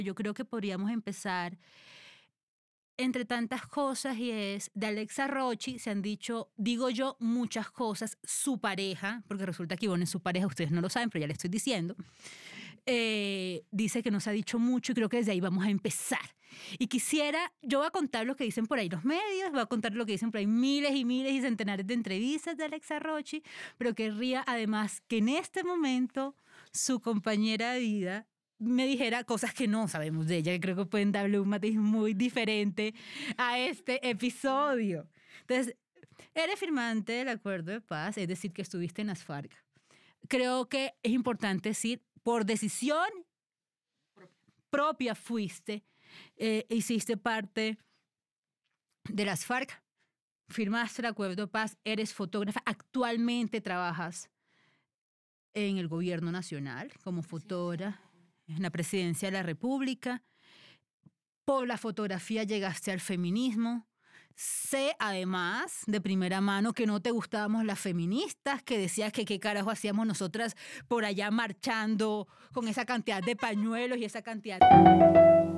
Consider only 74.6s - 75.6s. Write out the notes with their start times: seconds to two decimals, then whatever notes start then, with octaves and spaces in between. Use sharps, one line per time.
74.61 F#5
74.71 F#2 E3 G5
74.86 F#5
75.00 E5
75.15 E5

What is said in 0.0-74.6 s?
yo creo que podríamos empezar entre tantas cosas y es de Alexa Rochi se han dicho, digo yo, muchas cosas, su pareja, porque resulta que Ivonne es su pareja, ustedes no lo saben, pero ya le estoy diciendo, eh, dice que nos ha dicho mucho y creo que desde ahí vamos a empezar. Y quisiera, yo voy a contar lo que dicen por ahí los medios, voy a contar lo que dicen por ahí miles y miles y centenares de entrevistas de Alexa Rochi, pero querría además que en este momento su compañera de vida me dijera cosas que no sabemos de ella, que creo que pueden darle un matiz muy diferente a este episodio. Entonces, eres firmante del acuerdo de paz, es decir, que estuviste en las FARC. Creo que es importante decir, por decisión propia, fuiste, eh, hiciste parte de las FARC, firmaste el acuerdo de paz, eres fotógrafa, actualmente trabajas en el gobierno nacional como fotógrafa en la presidencia de la República. Por la fotografía llegaste al feminismo, Sé además de primera mano que no te gustábamos las feministas, que decías que qué carajo hacíamos nosotras por allá marchando con esa cantidad de pañuelos y esa cantidad